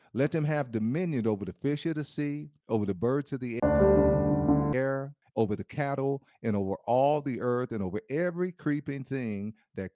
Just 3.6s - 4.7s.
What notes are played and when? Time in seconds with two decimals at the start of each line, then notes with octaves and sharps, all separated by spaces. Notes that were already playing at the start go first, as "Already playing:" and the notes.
3.62 D2 D4
3.80 G3
3.97 D2
4.14 D2
4.30 D2
4.48 D3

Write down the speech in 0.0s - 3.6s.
let them have dominion over the fish of the sea, over the birds of the